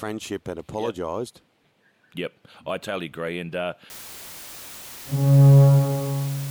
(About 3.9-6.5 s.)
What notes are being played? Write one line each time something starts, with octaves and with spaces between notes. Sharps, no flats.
C#3